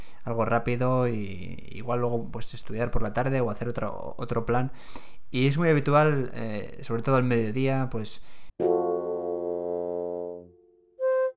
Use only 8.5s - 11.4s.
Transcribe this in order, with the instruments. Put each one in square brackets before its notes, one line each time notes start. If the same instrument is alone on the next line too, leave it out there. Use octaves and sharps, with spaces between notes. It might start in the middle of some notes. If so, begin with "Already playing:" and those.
[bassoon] F2 [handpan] F4 F#4 A4
[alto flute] C5